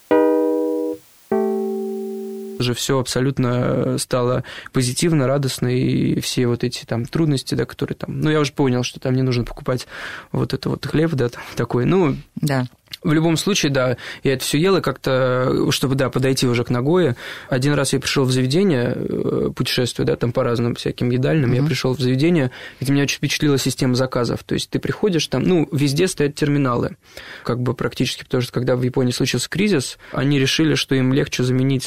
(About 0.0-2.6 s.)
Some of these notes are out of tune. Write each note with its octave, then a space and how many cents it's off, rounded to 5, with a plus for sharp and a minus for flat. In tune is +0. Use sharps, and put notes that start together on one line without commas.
D#4 +0 G4 +45 B4 -30
A3 -10 G4 -20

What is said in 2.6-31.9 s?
уже все абсолютно стало позитивно, радостно, и все вот эти там трудности, да, которые там... Ну, я уже понял, что там не нужно покупать вот это вот хлеб, да, там такой. Ну, Да. В любом случае, да, я это все ел, и как-то, чтобы, да, подойти уже к Нагое. Один раз я пришел в заведение, э, путешествую, да, там по разным всяким едальным, я пришел в заведение, где меня очень впечатлила система заказов. То есть ты приходишь там, ну, везде стоят терминалы, как бы практически, потому что когда в Японии случился кризис, они решили, что им легче заменить